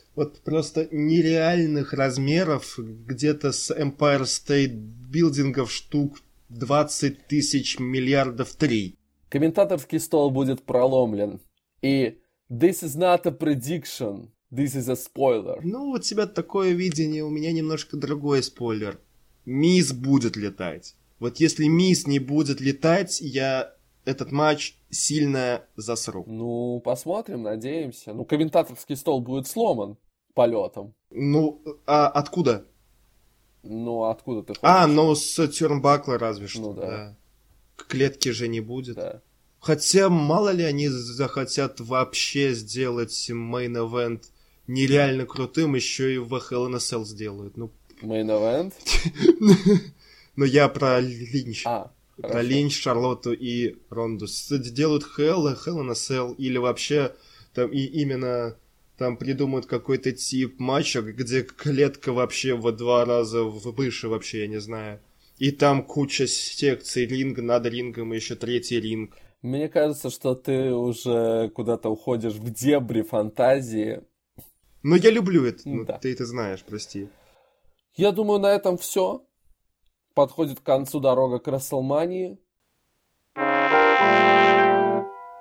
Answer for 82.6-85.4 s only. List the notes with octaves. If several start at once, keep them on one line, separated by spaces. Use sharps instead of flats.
C#3 C4 D#4
D4 F4 G4 A#4 B4 F5 G5
A#2 G3 A3 G4 B4